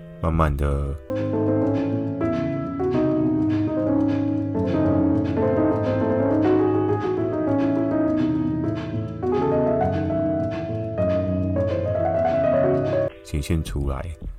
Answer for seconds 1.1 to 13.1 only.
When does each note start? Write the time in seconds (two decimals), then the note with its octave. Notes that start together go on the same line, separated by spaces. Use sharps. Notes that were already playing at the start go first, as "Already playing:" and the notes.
Already playing: G#2 C4
1.19 D#3
1.33 G#2 A3
1.48 D#3 C4
1.62 A2 C#4
1.77 E3
1.92 A2
2.06 E3
2.21 E2 E4
2.35 C#3 E3
2.50 E2
2.64 C#3 E3
2.79 E2 F#4
2.94 C3 E3 D#4
3.09 E2
3.23 C3 E3
3.38 G#2
3.53 E3
3.67 G#2 D#4
3.77 C4
3.82 E3 C#4
3.96 G#2
4.11 D#3
4.26 G#2
4.40 D#3
4.55 F#2 A3
4.64 C4
4.69 C#3 E3 D#4
4.84 F#2 C#4
4.98 C#3 E3
5.13 A2
5.27 E3
5.37 A3
5.42 A2 C4
5.57 E3 D#4
5.71 G#2 D#4
5.86 E3 C4
6.01 G#2 A3
6.10 C4
6.15 E3 C#4
6.30 G#2 D#4
6.45 D#3 F#4
6.59 G#2 G#4
6.74 D#3 G#4
6.88 A2 G#4
7.03 E3 F#4
7.17 A2 E4
7.32 E3 D#4
7.47 A2 C#4
7.61 E3 E4
7.76 A2 E4
7.90 E3 D#4
8.05 E2
8.20 C3 E3
8.35 E2
8.49 C3 E3
8.64 A2 E4
8.79 E3
8.93 A2
9.07 E3
9.22 E2 F#4
9.32 G#4
9.37 C#3 E3 A4
9.52 E2 D#5
9.66 C#3 E3 E5
9.80 F#2 F#5
9.95 D#3
10.10 F#2 E5
10.24 D#3
10.39 A2
10.54 E3
10.69 A2
10.83 E3
10.97 F#2 D#5
11.12 D#3
11.27 F#2
11.41 D#3
11.56 A2 C#5
11.70 E3 C5
11.85 A2 D#5
11.95 E5
12.00 E3
12.05 F#5
12.14 E2 E5
12.25 F#5
12.29 C#3 E3 E5
12.44 E2 D#5
12.53 C#5
12.59 C#3 E3 F#4
12.73 G#2
12.82 D#5
12.87 E3
12.93 C#5